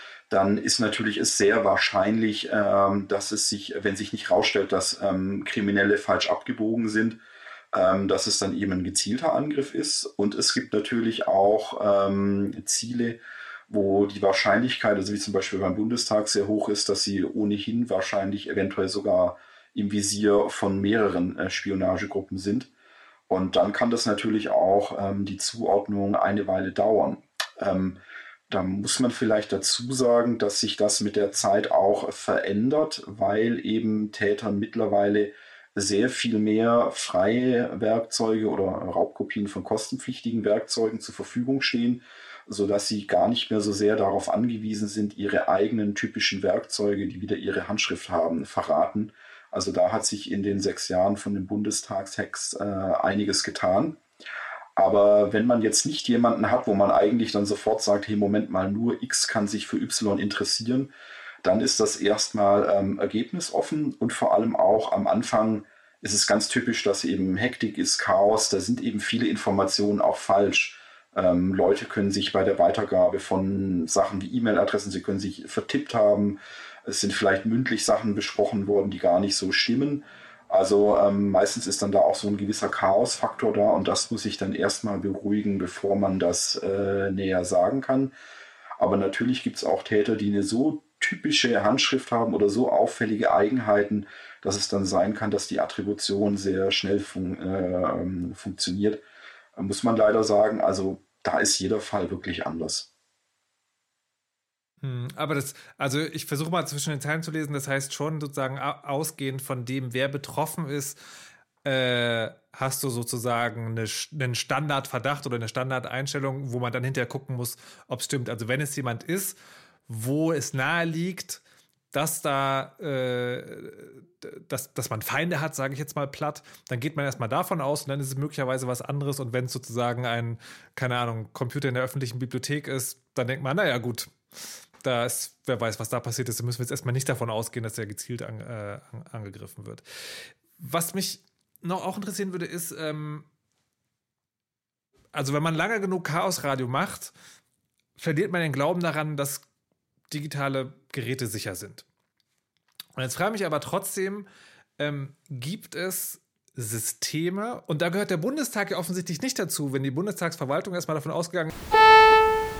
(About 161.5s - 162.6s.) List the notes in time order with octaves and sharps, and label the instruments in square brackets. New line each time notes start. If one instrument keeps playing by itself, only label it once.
[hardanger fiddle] A4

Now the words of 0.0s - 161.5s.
dann ist natürlich es sehr wahrscheinlich, ähm, dass es sich, wenn sich nicht rausstellt, dass ähm, Kriminelle falsch abgebogen sind, ähm, dass es dann eben ein gezielter Angriff ist. Und es gibt natürlich auch ähm, Ziele, wo die Wahrscheinlichkeit, also wie zum Beispiel beim Bundestag, sehr hoch ist, dass sie ohnehin wahrscheinlich eventuell sogar im Visier von mehreren äh, Spionagegruppen sind. Und dann kann das natürlich auch ähm, die Zuordnung eine Weile dauern. Ähm, da muss man vielleicht dazu sagen, dass sich das mit der Zeit auch verändert, weil eben Tätern mittlerweile sehr viel mehr freie Werkzeuge oder Raubkopien von kostenpflichtigen Werkzeugen zur Verfügung stehen, so dass sie gar nicht mehr so sehr darauf angewiesen sind, ihre eigenen typischen Werkzeuge, die wieder ihre Handschrift haben, verraten, also da hat sich in den sechs Jahren von dem Bundestagstext äh, einiges getan. Aber wenn man jetzt nicht jemanden hat, wo man eigentlich dann sofort sagt, hey, Moment mal, nur X kann sich für Y interessieren, dann ist das erstmal ähm, ergebnisoffen und vor allem auch am Anfang ist es ganz typisch, dass eben Hektik ist, Chaos, da sind eben viele Informationen auch falsch. Ähm, Leute können sich bei der Weitergabe von Sachen wie E-Mail-Adressen, sie können sich vertippt haben, es sind vielleicht mündlich Sachen besprochen worden, die gar nicht so stimmen. Also ähm, meistens ist dann da auch so ein gewisser Chaosfaktor da und das muss ich dann erstmal beruhigen, bevor man das äh, näher sagen kann. Aber natürlich gibt es auch Täter, die eine so typische Handschrift haben oder so auffällige Eigenheiten, dass es dann sein kann, dass die Attribution sehr schnell fun äh, ähm, funktioniert. Muss man leider sagen, also da ist jeder Fall wirklich anders. Hm, aber das, also ich versuche mal zwischen den Zeilen zu lesen, das heißt schon sozusagen ausgehend von dem, wer betroffen ist, äh, hast du sozusagen eine, einen Standardverdacht oder eine Standardeinstellung, wo man dann hinterher gucken muss, ob es stimmt. Also wenn es jemand ist, wo es nahe liegt, dass da, äh, dass, dass man Feinde hat, sage ich jetzt mal platt, dann geht man erstmal davon aus und dann ist es möglicherweise was anderes. Und wenn es sozusagen ein, keine Ahnung, Computer in der öffentlichen Bibliothek ist, dann denkt man, naja, gut, da ist, wer weiß, was da passiert ist, da müssen wir jetzt erstmal nicht davon ausgehen, dass er gezielt an, äh, angegriffen wird. Was mich noch auch interessieren würde, ist, ähm, also wenn man lange genug Chaosradio macht, verliert man den Glauben daran, dass digitale Geräte sicher sind. Und jetzt frage ich mich aber trotzdem, ähm, gibt es Systeme. Und da gehört der Bundestag ja offensichtlich nicht dazu, wenn die Bundestagsverwaltung erstmal davon ausgegangen